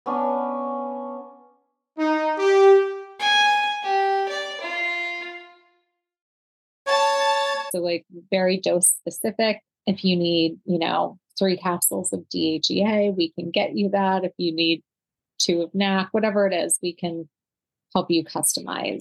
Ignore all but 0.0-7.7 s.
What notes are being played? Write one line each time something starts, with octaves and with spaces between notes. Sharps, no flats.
B3 C#4 D4
D#4
G4
G#5
G4
D5
F4
C#5 A5 A6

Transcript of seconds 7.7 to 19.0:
So, like, very dose specific. If you need, you know, three capsules of DHEA, we can get you that. If you need two of NAC, whatever it is, we can help you customize.